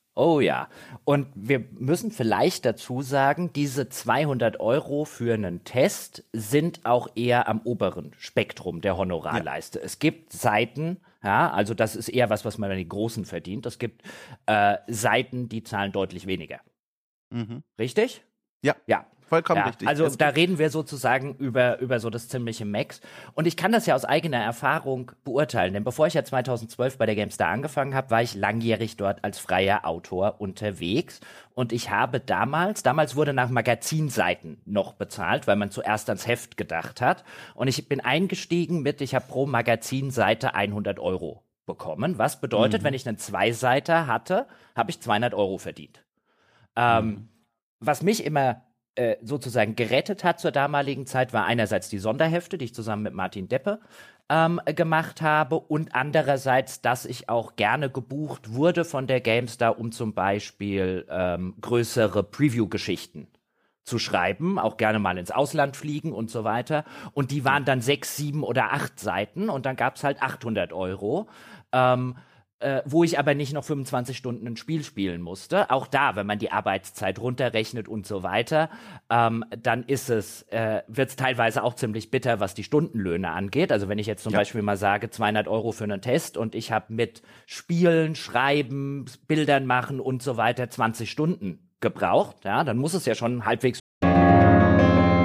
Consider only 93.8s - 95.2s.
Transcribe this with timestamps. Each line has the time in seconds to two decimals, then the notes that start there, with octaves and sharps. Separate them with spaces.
94.02 F2 F3 C#4
94.15 F2 F3
94.22 C#4
94.28 G#2 G#3
94.40 G#2 G#3 C#4
94.60 C#4
94.79 C4
94.97 C4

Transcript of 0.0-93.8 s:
Oh ja. Und wir müssen vielleicht dazu sagen, diese 200 Euro für einen Test sind auch eher am oberen Spektrum der Honorarleiste. Ja. Es gibt Seiten, ja, also das ist eher was, was man bei den Großen verdient. Es gibt äh, Seiten, die zahlen deutlich weniger. Mhm. Richtig? Ja. Ja. Vollkommen ja, richtig. Also da reden wir sozusagen über, über so das ziemliche Max. Und ich kann das ja aus eigener Erfahrung beurteilen, denn bevor ich ja 2012 bei der GameStar angefangen habe, war ich langjährig dort als freier Autor unterwegs. Und ich habe damals, damals wurde nach Magazinseiten noch bezahlt, weil man zuerst ans Heft gedacht hat. Und ich bin eingestiegen mit, ich habe pro Magazinseite 100 Euro bekommen. Was bedeutet, mhm. wenn ich einen Zweiseiter hatte, habe ich 200 Euro verdient. Ähm, mhm. Was mich immer äh, sozusagen gerettet hat zur damaligen Zeit, war einerseits die Sonderhefte, die ich zusammen mit Martin Deppe ähm, gemacht habe und andererseits, dass ich auch gerne gebucht wurde von der GameStar, um zum Beispiel ähm, größere Preview-Geschichten zu schreiben, auch gerne mal ins Ausland fliegen und so weiter. Und die waren dann sechs, sieben oder acht Seiten und dann gab's halt 800 Euro. Ähm, äh, wo ich aber nicht noch 25 Stunden ein Spiel spielen musste. Auch da, wenn man die Arbeitszeit runterrechnet und so weiter, ähm, dann ist es, äh, wird es teilweise auch ziemlich bitter, was die Stundenlöhne angeht. Also wenn ich jetzt zum ja. Beispiel mal sage, 200 Euro für einen Test und ich habe mit Spielen, Schreiben, Bildern machen und so weiter 20 Stunden gebraucht, ja, dann muss es ja schon ein halbwegs